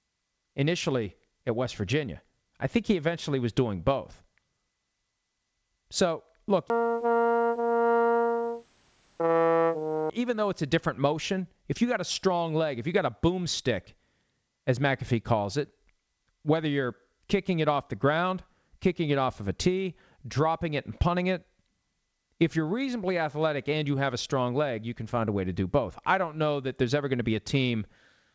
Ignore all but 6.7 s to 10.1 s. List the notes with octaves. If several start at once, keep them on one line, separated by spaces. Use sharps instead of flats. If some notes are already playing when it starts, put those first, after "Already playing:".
Already playing: A#3
A#3
A#3
E3
D#3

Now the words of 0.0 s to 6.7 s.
initially at West Virginia. I think he eventually was doing both. So, look,